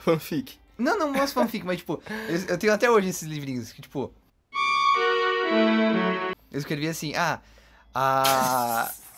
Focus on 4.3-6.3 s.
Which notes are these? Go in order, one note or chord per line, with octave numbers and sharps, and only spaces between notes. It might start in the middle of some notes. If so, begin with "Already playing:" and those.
C#6 D6
F#4 A#4
A3 E4
F#3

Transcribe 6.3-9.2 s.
eu escrevi assim, ah, a.